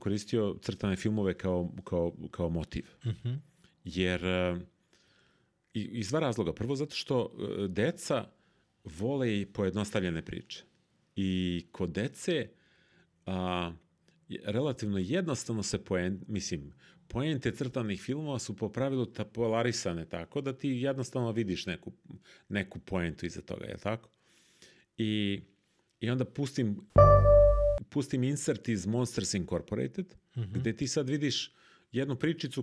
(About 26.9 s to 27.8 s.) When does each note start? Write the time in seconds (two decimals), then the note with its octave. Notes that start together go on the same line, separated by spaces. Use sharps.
26.96 G1 D5